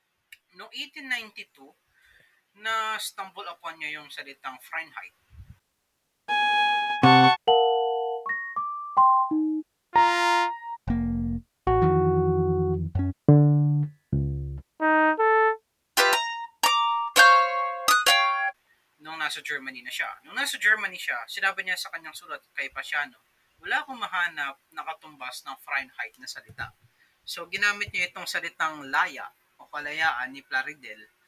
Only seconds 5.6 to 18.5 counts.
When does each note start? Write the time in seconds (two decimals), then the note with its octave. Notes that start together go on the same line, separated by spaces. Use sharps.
6.30 G#5
7.03 C3 F#5 A5 C#6
7.47 A#4 F5 F#5 A5 F#7
8.26 C#6 A#6
8.56 D6
8.97 G5 C6
9.31 D#4
9.96 F4 A#5
10.88 F1 A#3
11.67 A1 F#4
11.82 F2 D#3 E3
12.95 F#2 C#4
13.29 D3
14.13 C#2
14.81 D#4
15.19 A4
15.97 F4 G4 B4 E5
16.13 A#5
16.63 A#5 D6
17.16 C5 C#5 F5 G6
17.88 D#6 F#6
18.06 C#5 F5 G5